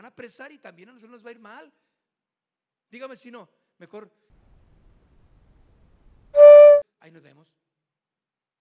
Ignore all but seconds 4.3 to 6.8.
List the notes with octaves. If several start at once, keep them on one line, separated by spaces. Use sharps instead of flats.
D5